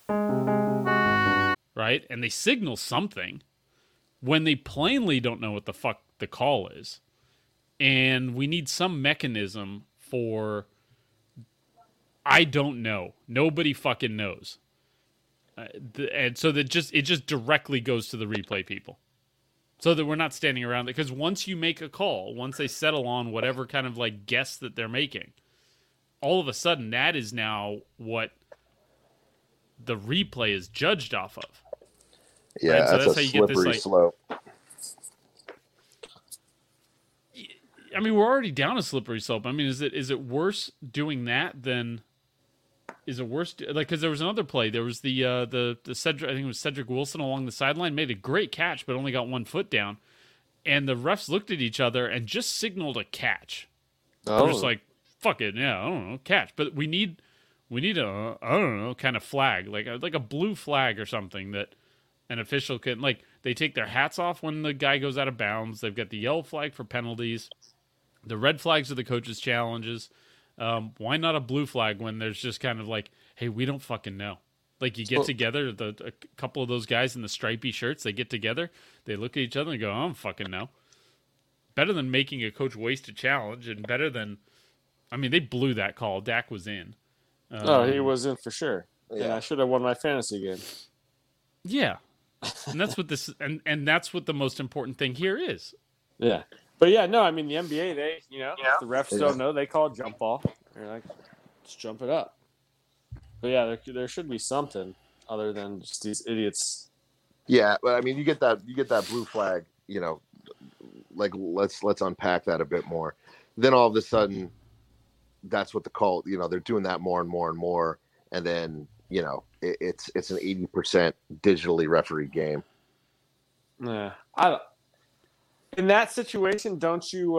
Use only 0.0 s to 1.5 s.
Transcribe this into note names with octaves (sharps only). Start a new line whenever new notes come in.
G#3
C3
G#3
C3
G#3 F#4
G#1
G2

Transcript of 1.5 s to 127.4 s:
right and they signal something when they plainly don't know what the fuck the call is, and we need some mechanism for. I don't know. Nobody fucking knows uh, and so that just it just directly goes to the replay people so that we're not standing around because once you make a call once they settle on whatever kind of like guess that they're making all of a sudden that is now what the replay is judged off of. Yeah, Right, so that's, that's a how you get this, slippery like- slope. i mean we're already down a slippery slope. I mean is it is it worse doing that than is a worse like because there was another play. There was the uh the the cedric i think it was cedric wilson along the sideline made a great catch but only got one foot down. And the refs looked at each other and just signaled a catch. Oh, We're just like fuck it yeah i don't know catch. But we need we need a i don't know kind of flag like a, like a blue flag or something that an official can like they take their hats off when the guy goes out of bounds. They've got the yellow flag for penalties. The red flags are the coaches challenges um, why not a blue flag when there's just kind of like hey we don't fucking know like you get Well- together the a couple of those guys in the stripy shirts they get together they look at each other and go i don't fucking know better than making a coach waste a challenge and better than i mean they blew that call dak was in oh, he Um, was in for sure. And Yeah. I should have won my fantasy game. yeah and that's what this and and that's what the most important thing here is Yeah. But yeah, no, I mean the NBA, they you know, Yeah. the refs don't know, they call jump ball. They're like, just jump it up. But yeah, there, there should be something other than just these idiots. Yeah, but I mean, you get that you get that blue flag. You know, like let's let's unpack that a bit more. Then all of a sudden, that's what the call. You know, they're doing that more and more and more, and then you know it, it's it's an eighty percent digitally refereed game. Yeah, I don't. In that situation, don't you?